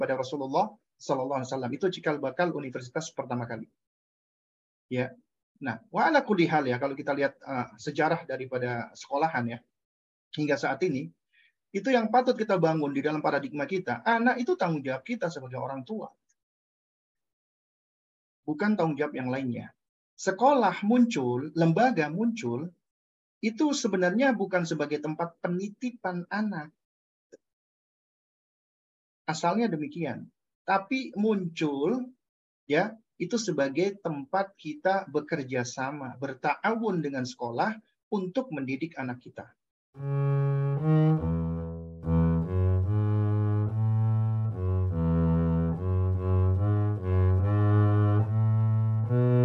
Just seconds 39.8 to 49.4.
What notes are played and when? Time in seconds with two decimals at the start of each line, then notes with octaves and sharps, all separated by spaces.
39.99 C#3
40.80 D#3
41.22 E2
42.04 E2
42.46 F#2
42.88 G#2
43.70 A2
44.53 F#2
44.94 E2
45.76 F#2
46.17 F#2
46.60 G#2
47.01 F#2
47.42 G#2
48.24 A2
49.07 B2